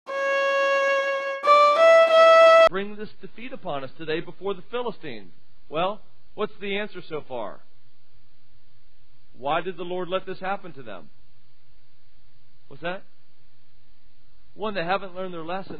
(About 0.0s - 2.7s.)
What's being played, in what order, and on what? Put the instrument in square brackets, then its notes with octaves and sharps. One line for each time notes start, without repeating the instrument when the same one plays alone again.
[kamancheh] C#5
D5
E5
E5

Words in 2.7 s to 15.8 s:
bring this defeat upon us today before the Philistines? Well, what's the answer so far? Why did the Lord let this happen to them? What's that? One, they haven't learned their lesson.